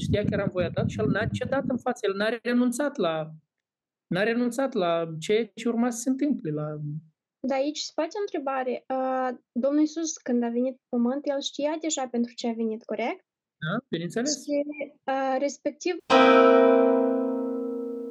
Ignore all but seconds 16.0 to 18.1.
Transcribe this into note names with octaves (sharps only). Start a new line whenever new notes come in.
A#3 C4 D#4 E4 A#4 B4